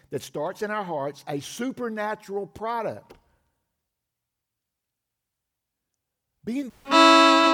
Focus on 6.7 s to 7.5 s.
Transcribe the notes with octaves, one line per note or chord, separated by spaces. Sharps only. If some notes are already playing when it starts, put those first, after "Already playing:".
C#4 E4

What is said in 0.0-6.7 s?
that starts in our hearts, a supernatural product. Being